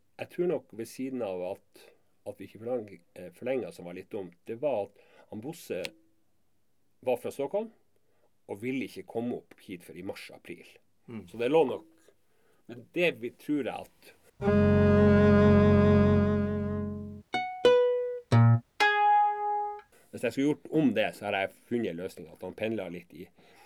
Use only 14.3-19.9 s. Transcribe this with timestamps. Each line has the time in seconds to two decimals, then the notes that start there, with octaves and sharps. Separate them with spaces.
14.43 F#1 G#3
17.34 F#5
17.65 B4
18.32 A#2
18.80 G#4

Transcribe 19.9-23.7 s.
Hvis jeg skulle gjort om det, så har jeg funnet en løsning. At han pendla litt i